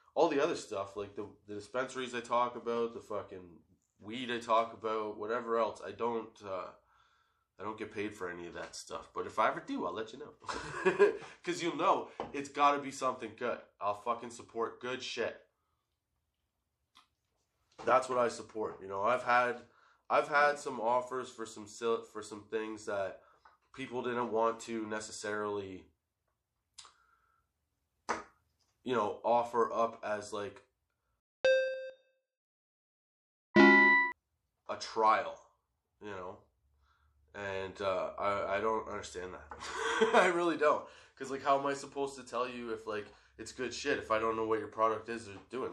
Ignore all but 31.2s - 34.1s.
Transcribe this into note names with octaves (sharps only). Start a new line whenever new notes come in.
C5
G#3 C#4 F4 F#4 B5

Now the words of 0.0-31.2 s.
all the other stuff like the the dispensaries I talk about, the fucking weed I talk about, whatever else, I don't. Uh, I don't get paid for any of that stuff. But if I ever do, I'll let you know. Because you'll know it's got to be something good. I'll fucking support good shit. That's what I support. You know, I've had I've had some offers for some for some things that people didn't want to necessarily you know offer up as like